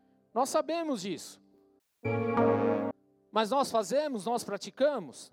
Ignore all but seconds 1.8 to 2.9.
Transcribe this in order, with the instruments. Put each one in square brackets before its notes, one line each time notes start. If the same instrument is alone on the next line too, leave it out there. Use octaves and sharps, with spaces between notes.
[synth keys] A2 A4 D7 [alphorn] A#3 [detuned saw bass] C#4
[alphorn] G#2 [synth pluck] A#3 [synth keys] A#4 D#5